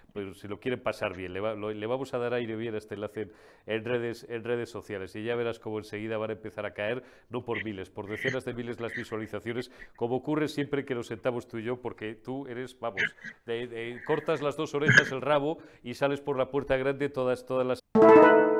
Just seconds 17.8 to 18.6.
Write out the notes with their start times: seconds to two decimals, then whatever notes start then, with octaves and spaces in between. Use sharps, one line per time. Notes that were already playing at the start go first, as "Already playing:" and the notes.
17.95 A3
18.02 E4
18.09 A4
18.16 D#4
18.22 B4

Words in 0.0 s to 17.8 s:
pero si lo quieren pasar bien, le, le vamos a dar aire bien a este enlace en redes, en redes sociales. Y ya verás cómo enseguida van a empezar a caer, no por miles, por decenas de miles las visualizaciones, como ocurre siempre que nos sentamos tú y yo, porque tú eres, vamos, cortas las dos orejas, el rabo y sales por la puerta grande todas, todas las